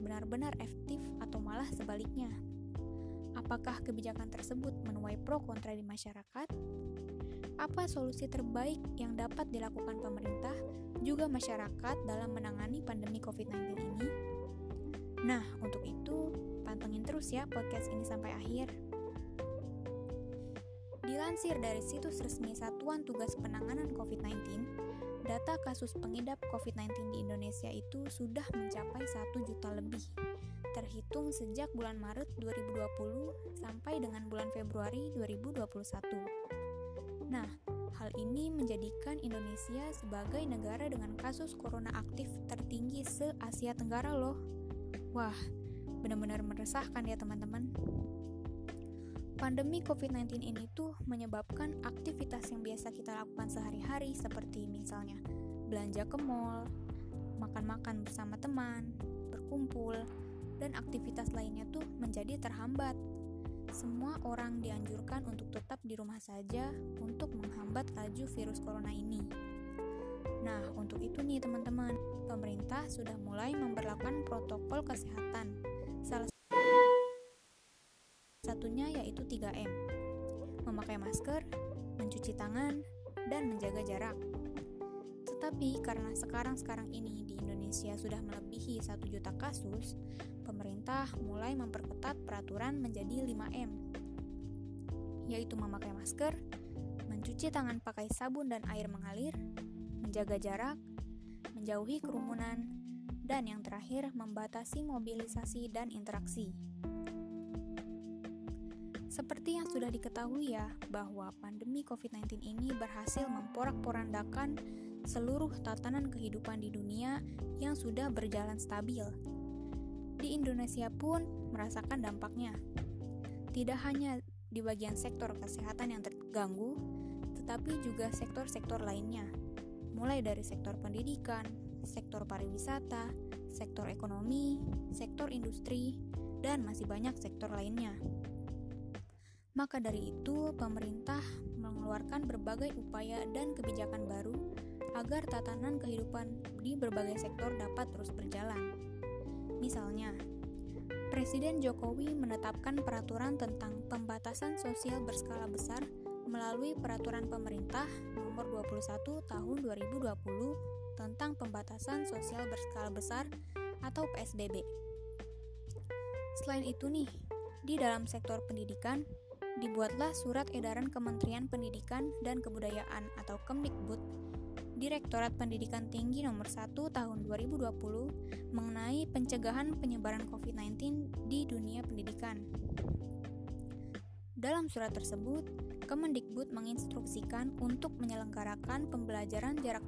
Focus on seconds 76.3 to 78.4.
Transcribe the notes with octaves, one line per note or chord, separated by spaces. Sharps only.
B4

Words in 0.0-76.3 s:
benar-benar efektif atau malah sebaliknya? Apakah kebijakan tersebut menuai pro kontra di masyarakat? Apa solusi terbaik yang dapat dilakukan pemerintah juga masyarakat dalam menangani pandemi COVID-19 ini? Nah, untuk itu, pantengin terus ya podcast ini sampai akhir. Dilansir dari situs resmi Satuan Tugas Penanganan COVID-19, data kasus pengidap COVID-19 di Indonesia itu sudah mencapai 1 juta lebih terhitung sejak bulan Maret 2020 sampai dengan bulan Februari 2021. Nah, hal ini menjadikan Indonesia sebagai negara dengan kasus corona aktif tertinggi se-Asia Tenggara loh. Wah, benar-benar meresahkan ya teman-teman. Pandemi COVID-19 ini tuh menyebabkan aktivitas yang biasa kita lakukan sehari-hari seperti misalnya belanja ke mall, makan-makan bersama teman, berkumpul, dan aktivitas lainnya tuh menjadi terhambat. Semua orang dianjurkan untuk tetap di rumah saja untuk menghambat laju virus corona ini. Nah, untuk itu nih teman-teman, pemerintah sudah mulai memperlakukan protokol kesehatan. Salah